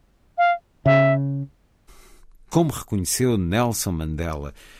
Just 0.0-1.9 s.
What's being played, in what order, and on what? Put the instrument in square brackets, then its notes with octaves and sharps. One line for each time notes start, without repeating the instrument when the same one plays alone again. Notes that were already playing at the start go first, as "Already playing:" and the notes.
[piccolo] F5
[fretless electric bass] C#3 [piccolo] E5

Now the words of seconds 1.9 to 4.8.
Como reconheceu Nelson Mandela,